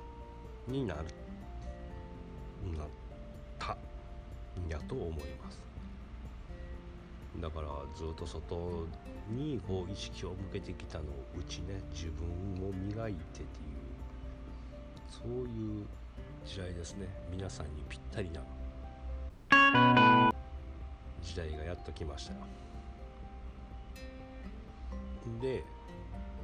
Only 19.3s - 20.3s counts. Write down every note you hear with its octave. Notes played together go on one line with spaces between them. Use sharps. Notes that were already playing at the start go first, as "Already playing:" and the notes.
C#4 C#5
B2 B4
A2 B4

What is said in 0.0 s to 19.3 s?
になるなった。んやと思います。だからずっと外にこう意識を向けてきたのをうちね自分を磨いてっていうそういう時代ですね。皆さんにぴったりな